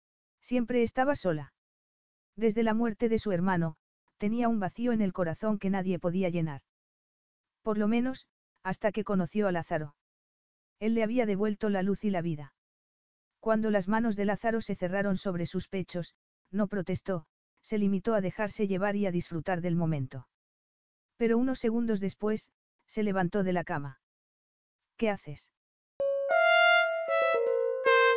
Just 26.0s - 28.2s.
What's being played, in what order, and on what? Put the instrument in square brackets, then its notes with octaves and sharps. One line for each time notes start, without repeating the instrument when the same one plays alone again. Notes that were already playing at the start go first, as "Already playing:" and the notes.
Already playing: [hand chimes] C#5
[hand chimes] E5 [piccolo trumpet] F5
[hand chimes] C#5 [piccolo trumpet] E5
[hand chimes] C5
A#4
C5
[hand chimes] A#4 [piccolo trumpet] C5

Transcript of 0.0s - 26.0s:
Siempre estaba sola. Desde la muerte de su hermano, tenía un vacío en el corazón que nadie podía llenar. Por lo menos, hasta que conoció a Lázaro. Él le había devuelto la luz y la vida. Cuando las manos de Lázaro se cerraron sobre sus pechos, no protestó, se limitó a dejarse llevar y a disfrutar del momento. Pero unos segundos después, se levantó de la cama. ¿Qué haces?